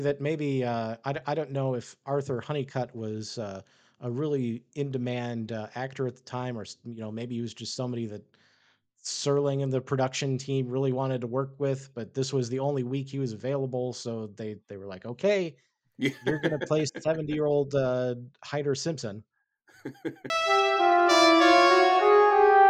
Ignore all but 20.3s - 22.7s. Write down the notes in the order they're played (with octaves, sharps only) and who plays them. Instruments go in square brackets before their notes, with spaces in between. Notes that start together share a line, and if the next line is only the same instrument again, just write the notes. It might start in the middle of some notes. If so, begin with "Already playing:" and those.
Already playing: [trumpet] E5
[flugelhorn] G4
F4
[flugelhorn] E4 [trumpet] D5
[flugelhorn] F4 [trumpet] C#5
[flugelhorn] F#4
G#4
G4